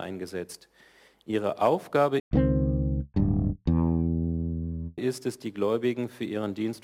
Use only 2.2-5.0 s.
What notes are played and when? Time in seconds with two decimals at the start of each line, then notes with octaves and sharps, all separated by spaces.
2.33 C#2 D#3 A#3 C4
3.16 D1 G2
3.67 E2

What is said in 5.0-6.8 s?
ist es, die Gläubigen für ihren Dienst